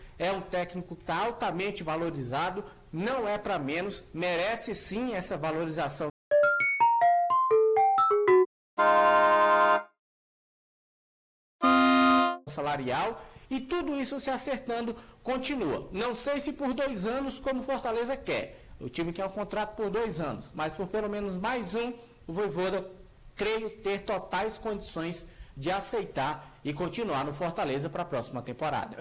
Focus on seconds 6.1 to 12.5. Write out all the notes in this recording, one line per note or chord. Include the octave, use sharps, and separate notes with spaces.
D5
F6
C#7
A#5
F5
C6
A4
G5
E6
G#4
F#4
G#3 D#4 F4 F5
C4 F4 D#5